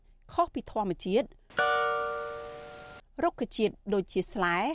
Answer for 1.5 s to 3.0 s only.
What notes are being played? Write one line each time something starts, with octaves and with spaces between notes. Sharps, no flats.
A#4 D5 F#5 D6 F#6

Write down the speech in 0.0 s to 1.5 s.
ខុសពីធម្មជាតិ